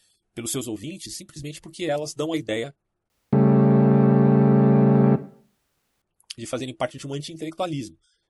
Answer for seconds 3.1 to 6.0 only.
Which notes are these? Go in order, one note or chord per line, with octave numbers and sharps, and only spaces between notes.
C#3 G3 A3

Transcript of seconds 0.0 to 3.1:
pelos seus ouvintes simplesmente porque elas dão a ideia